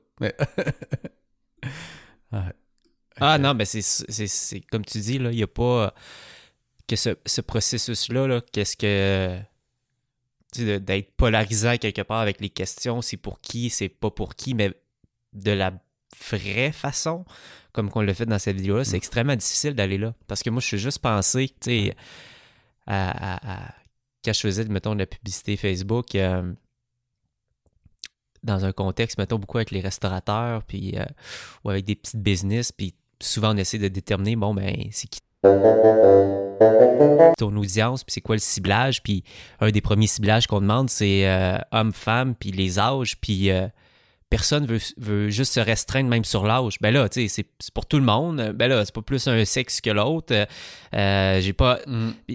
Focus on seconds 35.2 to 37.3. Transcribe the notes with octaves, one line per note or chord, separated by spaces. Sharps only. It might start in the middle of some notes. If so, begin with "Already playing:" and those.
G2
A2
A2
G2
A2
B2
D3
E3